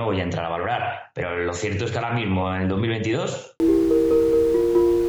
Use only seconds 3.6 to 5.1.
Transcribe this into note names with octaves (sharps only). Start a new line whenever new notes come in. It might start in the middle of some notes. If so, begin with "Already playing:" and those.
Already playing: E4 A#4
G4
A#4
A#4
A#4
F4
F4